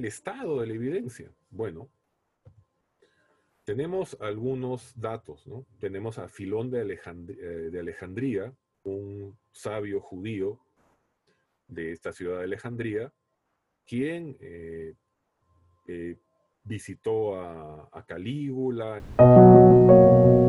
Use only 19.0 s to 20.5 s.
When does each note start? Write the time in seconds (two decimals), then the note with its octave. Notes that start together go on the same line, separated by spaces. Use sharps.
19.19 B2 D#5
19.36 F#3
19.54 F#3
19.71 F#3
19.89 A#3 C#5
20.06 B2
20.24 B2